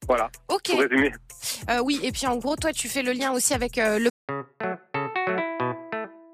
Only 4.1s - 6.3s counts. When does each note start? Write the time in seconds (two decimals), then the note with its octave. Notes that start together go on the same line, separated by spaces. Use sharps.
4.29 C#3
4.60 F#3 A3
4.94 C#3 A4
5.16 F#4
5.27 F#3 A3
5.38 E4
5.60 B2
5.92 A3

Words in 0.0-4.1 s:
Voilà. Ok. Pour résumer. Euh, oui, et puis en gros, toi, tu fais le lien aussi avec euh, le